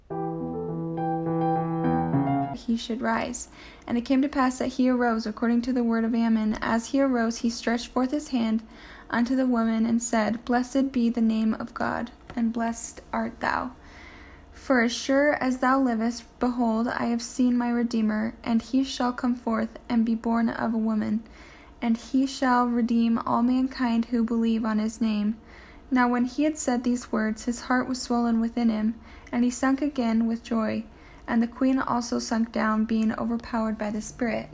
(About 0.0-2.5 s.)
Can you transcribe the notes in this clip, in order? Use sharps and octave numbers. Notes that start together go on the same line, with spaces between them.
E3 G4
E2
A4
E3
E3 G5
E3
G5
E3
E2 G5
C#3
F5